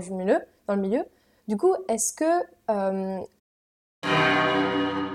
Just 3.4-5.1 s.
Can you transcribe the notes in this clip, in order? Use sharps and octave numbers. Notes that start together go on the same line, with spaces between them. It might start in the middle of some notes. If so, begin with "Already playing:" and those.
F#2 B2 D#3